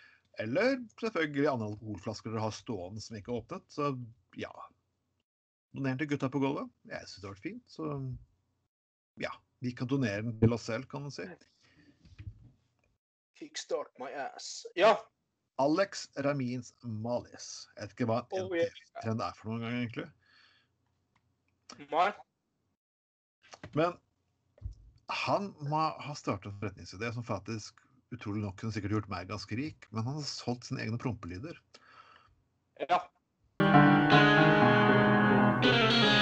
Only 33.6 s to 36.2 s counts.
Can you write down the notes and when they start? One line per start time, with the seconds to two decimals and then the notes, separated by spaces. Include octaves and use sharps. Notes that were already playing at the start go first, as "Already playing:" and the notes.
Already playing: D#3 E3 G3
33.74 D3
34.12 D3 G#3
34.37 D#3
34.62 B2
34.88 C3
35.30 C3
35.38 B2
35.64 C3 B3
35.72 A#3
35.81 A3
35.90 A#3
36.02 C#3 G#3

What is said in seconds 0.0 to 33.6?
Eller selvfølgelig andre alkoholflasker dere har stående som ikke er åpnet. Så ja. Doner til gutta på gulvet. Jeg syns det har vært fint. Så ja. Vi kan donere den til oss selv, kan man si. Kickstart my ass. Ja. Alex Ramins Malis. Jeg vet ikke hva en Oh, yeah. trend er for noen gang, egentlig. Nei. Men han må ha startet en forretningsidé som faktisk utrolig nok kunne sikkert gjort meg ganske rik, men han har solgt sine egne prompelyder Ja.